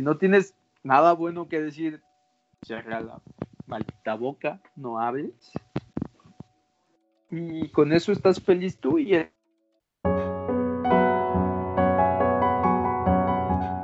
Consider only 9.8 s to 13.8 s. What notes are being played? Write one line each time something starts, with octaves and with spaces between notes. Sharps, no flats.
F#2 G#4 C#5
B3
F#5
F#3 B4 E5
F#2
F#2 C#5 F#5
E5 G#5
B3 C#5 F#5
F#5 B5
F#3 G#5 C#6
F#5 B5
F#2 C#5 F#5
F#5 B5
F#2 G#5
F#5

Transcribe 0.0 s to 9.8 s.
no tienes nada bueno que decir, cierra la maldita boca, no hables. Y con eso estás feliz tú y el